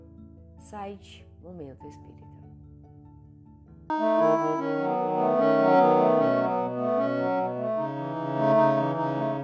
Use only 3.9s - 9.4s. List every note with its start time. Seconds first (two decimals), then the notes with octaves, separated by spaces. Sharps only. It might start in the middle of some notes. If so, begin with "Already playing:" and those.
Already playing: D#4
3.99 A3
4.18 D#3 E4
4.38 D#3
4.57 D#3 C#4
4.77 F#3
4.85 B3
4.98 D#3
5.11 B3
5.18 A3
5.37 D#3 C#4
5.58 F#3
5.77 D#3 B3
5.97 A3
6.17 B2 C#4
6.37 F#3
6.44 B3
6.57 B2
6.71 B3
6.76 A3
6.97 B2 C#4
7.16 F#3
7.37 B2
7.56 A3
7.76 C#3 D#4
7.96 E3
8.16 C#3
8.35 A3
8.56 C#3 D#4
8.76 E3
8.95 C#3 D#4
9.16 A3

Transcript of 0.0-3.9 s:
site Momento Espírita.